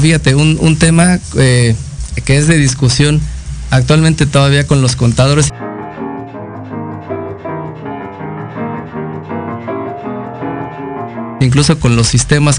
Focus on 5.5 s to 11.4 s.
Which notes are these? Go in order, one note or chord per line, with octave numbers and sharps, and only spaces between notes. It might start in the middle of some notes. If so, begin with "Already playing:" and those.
Already playing: A#1
A#2 G#3 D#4
D#2
C#3 G3 A#3 C#4
A#1
G#2 E3
G#1
G#2 D#3 A#3 D#4
G1
G2 G3 B3 E4
E2
D#3 G3 B3 E4
E1
D#2 C#3 G#3
G2
D#3 G#3
A#1
G#2 D#3 A#3
E2
D#3 G3 A#3
G1
G2 E3 A#3
A#2
G3 C#4 E4
C#2
B2 G#3
E1
D#2 C#3 E3
D#2
C#3 G3
A#2
A#3 E4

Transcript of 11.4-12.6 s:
incluso con los sistemas,